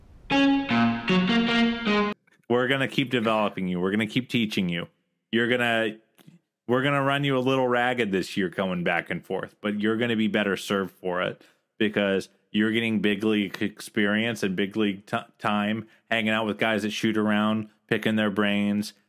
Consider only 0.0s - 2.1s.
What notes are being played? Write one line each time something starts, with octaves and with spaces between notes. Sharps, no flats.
C#4
A#2
F#3
A#3
A#3
G#3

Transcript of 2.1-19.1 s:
We're gonna keep developing you. We're gonna keep teaching you. You're gonna we're gonna run you a little ragged this year, coming back and forth, but you're gonna be better served for it because you're getting big league experience and big league t- time, hanging out with guys that shoot around, picking their brains,